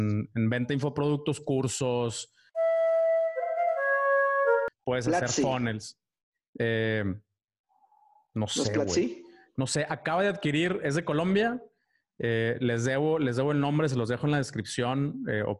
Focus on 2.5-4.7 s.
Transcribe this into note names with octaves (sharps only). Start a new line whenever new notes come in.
E5
C5
F5
E5
F5
E5
C#5
A#4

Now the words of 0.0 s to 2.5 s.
venta de infoproductos, cursos,